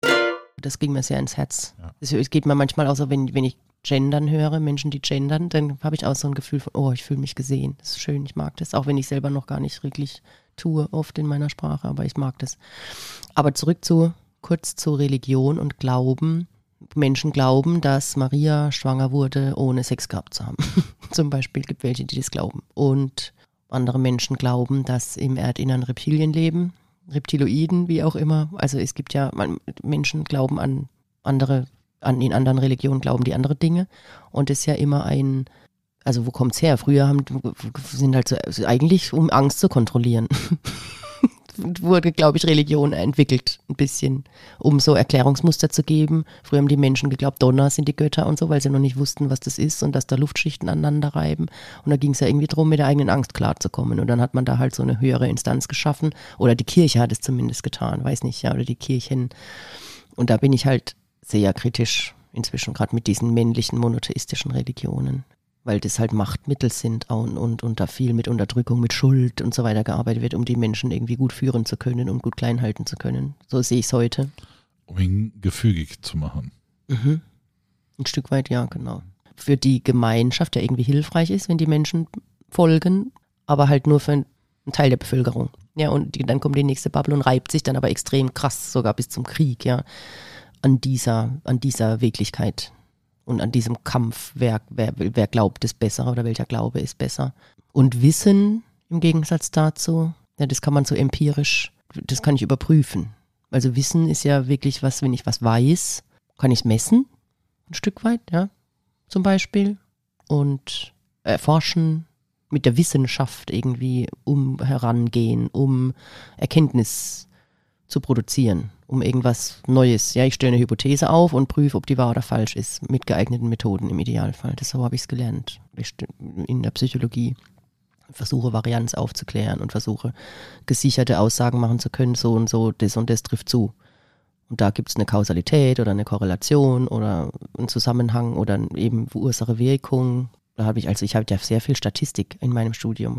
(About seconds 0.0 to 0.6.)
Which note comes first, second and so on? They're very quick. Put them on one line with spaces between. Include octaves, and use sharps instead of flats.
A#4 B4 F4 D5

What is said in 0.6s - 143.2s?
Das ging mir sehr ins Herz. Ja. Es, es geht mir manchmal auch so, wenn, wenn ich gendern höre, Menschen, die gendern, dann habe ich auch so ein Gefühl von, oh, ich fühle mich gesehen. Das ist schön, ich mag das, auch wenn ich selber noch gar nicht wirklich tue, oft in meiner Sprache, aber ich mag das. Aber zurück zu, kurz zu Religion und Glauben. Menschen glauben, dass Maria schwanger wurde, ohne Sex gehabt zu haben. Zum Beispiel gibt welche, die das glauben. Und andere Menschen glauben, dass im Erdinnern Reptilien leben, Reptiloiden, wie auch immer. Also es gibt ja, Menschen glauben an andere, an in anderen Religionen glauben die andere Dinge. Und es ist ja immer ein, also wo kommt's her? Früher haben, sind halt so, eigentlich um Angst zu kontrollieren. wurde, glaube ich, Religion entwickelt, ein bisschen, um so Erklärungsmuster zu geben. Früher haben die Menschen geglaubt, Donner sind die Götter und so, weil sie noch nicht wussten, was das ist und dass da Luftschichten aneinander reiben. Und da ging es ja irgendwie darum, mit der eigenen Angst klarzukommen. Und dann hat man da halt so eine höhere Instanz geschaffen. Oder die Kirche hat es zumindest getan, weiß nicht, ja, oder die Kirchen. Und da bin ich halt sehr kritisch inzwischen, gerade mit diesen männlichen monotheistischen Religionen weil das halt Machtmittel sind und, und, und da viel mit Unterdrückung, mit Schuld und so weiter gearbeitet wird, um die Menschen irgendwie gut führen zu können und gut klein halten zu können. So sehe ich es heute. Um ihn gefügig zu machen. Mhm. Ein Stück weit, ja, genau. Für die Gemeinschaft, der irgendwie hilfreich ist, wenn die Menschen folgen, aber halt nur für einen Teil der Bevölkerung. Ja, und die, dann kommt die nächste Bubble und reibt sich dann aber extrem krass, sogar bis zum Krieg, ja, an dieser, an dieser Wirklichkeit und an diesem Kampf, wer, wer, wer glaubt ist besser oder welcher Glaube ist besser. Und Wissen im Gegensatz dazu, ja, das kann man so empirisch, das kann ich überprüfen. Also Wissen ist ja wirklich was, wenn ich was weiß, kann ich es messen, ein Stück weit, ja, zum Beispiel. Und erforschen, mit der Wissenschaft irgendwie um herangehen, um Erkenntnis zu produzieren, um irgendwas Neues. Ja, ich stelle eine Hypothese auf und prüfe, ob die wahr oder falsch ist, mit geeigneten Methoden im Idealfall. Das so habe ich es gelernt in der Psychologie. Versuche Varianz aufzuklären und versuche gesicherte Aussagen machen zu können, so und so, das und das trifft zu. Und da gibt es eine Kausalität oder eine Korrelation oder einen Zusammenhang oder eben Ursache-Wirkung. Habe ich, also ich habe ja sehr viel Statistik in meinem Studium.